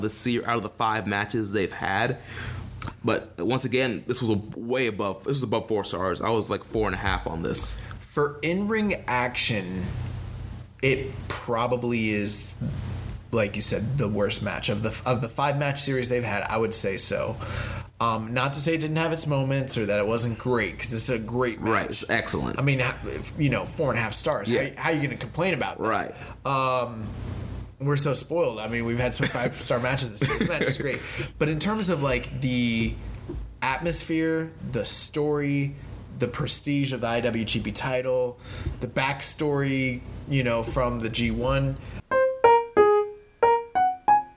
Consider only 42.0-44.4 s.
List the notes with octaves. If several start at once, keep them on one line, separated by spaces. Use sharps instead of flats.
C5
A#4
G#4
A#4
F#5
G#5